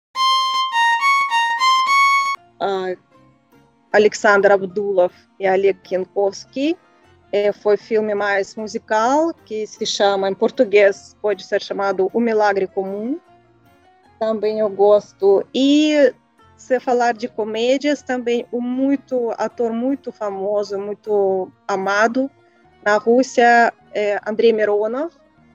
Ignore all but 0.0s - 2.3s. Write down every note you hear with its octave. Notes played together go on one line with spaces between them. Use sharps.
C6
A#5
C#6
A#5
C6
C#6